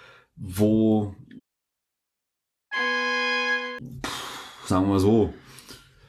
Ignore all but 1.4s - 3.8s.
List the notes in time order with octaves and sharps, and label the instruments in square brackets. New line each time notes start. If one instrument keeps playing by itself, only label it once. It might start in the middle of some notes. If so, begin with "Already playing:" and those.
[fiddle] B3 C6 [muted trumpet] G#5